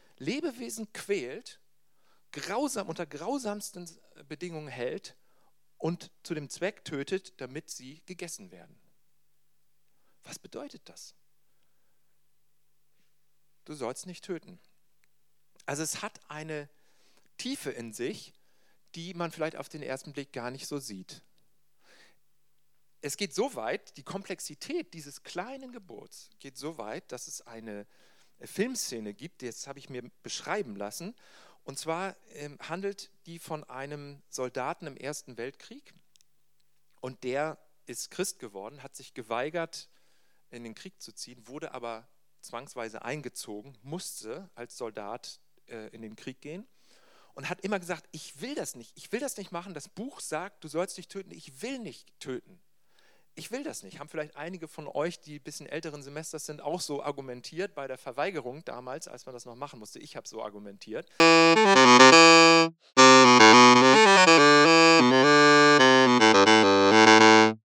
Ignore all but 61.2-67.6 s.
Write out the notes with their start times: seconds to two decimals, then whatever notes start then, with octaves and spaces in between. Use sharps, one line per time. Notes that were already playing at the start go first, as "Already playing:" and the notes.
Already playing: E3
61.56 A3
61.65 G3
61.75 C3
61.85 B2
61.99 C3
62.12 E3
62.98 C3
63.25 B2
63.40 A2
63.53 B2
63.75 B2
63.82 C3
63.95 A3
64.06 G3
64.17 F#3
64.27 E3
64.38 D3
64.66 E3
65.01 B2
65.11 C3
65.23 D3
65.79 C3
66.07 B2
66.20 A2
66.34 G2
66.46 A2
66.63 G2
66.92 A2
67.06 A2
67.20 A2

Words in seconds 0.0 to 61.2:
Lebewesen quält grausam, unter grausamsten Bedingungen hält und zu dem Zweck tötet, damit sie gegessen werden. Was bedeutet das? Du sollst nicht töten. Also es hat eine Tiefe in sich, die man vielleicht auf den ersten Blick gar nicht so sieht. Es geht so weit, die Komplexität dieses kleinen Gebots geht so weit, dass es eine Filmszene gibt, jetzt habe ich mir beschreiben lassen. Und zwar ähm, handelt die von einem Soldaten im Ersten Weltkrieg. Und der ist Christ geworden, hat sich geweigert, in den Krieg zu ziehen, wurde aber zwangsweise eingezogen, musste als Soldat äh, in den Krieg gehen und hat immer gesagt, ich will das nicht, ich will das nicht machen. Das Buch sagt, du sollst dich töten, ich will nicht töten. Ich will das nicht. Haben vielleicht einige von euch, die ein bisschen älteren Semesters sind, auch so argumentiert bei der Verweigerung damals, als man das noch machen musste. Ich habe so argumentiert.